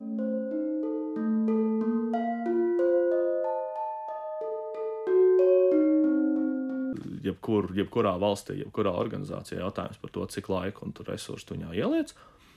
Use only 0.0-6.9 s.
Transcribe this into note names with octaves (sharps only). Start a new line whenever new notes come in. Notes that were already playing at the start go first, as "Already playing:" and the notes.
Already playing: A3 C#4
C5
D#4
A4
A3
A4
A#3
F5
F4
C5
D#5
A5
A5
D#5
A4
A4
F#4
C#5
D#4
C4
C4
C4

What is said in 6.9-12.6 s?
jebkur, jebkurā valstī, jebkurā organizācijā. Jautājums par to, cik laika un resursu viņā ieliec.